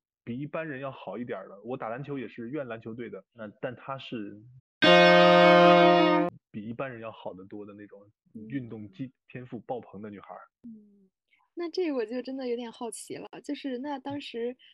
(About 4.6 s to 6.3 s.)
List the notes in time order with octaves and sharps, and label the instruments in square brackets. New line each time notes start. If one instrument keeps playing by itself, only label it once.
[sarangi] F3 [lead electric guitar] D#4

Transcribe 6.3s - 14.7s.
比一般人要好得多的那种运动基天赋爆棚的女孩。嗯。那这个我就真的有点好奇了，就是那当时，